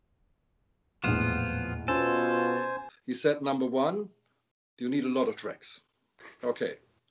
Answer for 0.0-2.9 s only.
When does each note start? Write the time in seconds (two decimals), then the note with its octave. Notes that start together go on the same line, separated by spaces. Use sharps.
1.04 D#1 A1 E2 F3 B3 F4
1.88 B2 B3 C#4 F4 A4 C5 G#5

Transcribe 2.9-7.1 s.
he said number one, you need a lot of tracks. Okay.